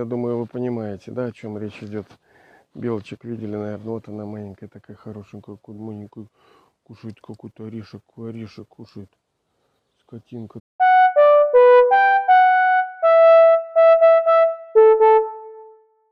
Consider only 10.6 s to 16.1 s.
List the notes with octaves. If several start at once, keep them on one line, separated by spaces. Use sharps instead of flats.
F#5
D5
B4
G5
F#5
E5
E5
E5
E5
A4
A4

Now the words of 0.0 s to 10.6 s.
думаю, вы понимаете, да, о чем речь идет. Белочек видели, наверное. Вот она маленькая такая хорошенькая, маленькую. Кушает какой-то орешек, орешек кушает. Скотинка,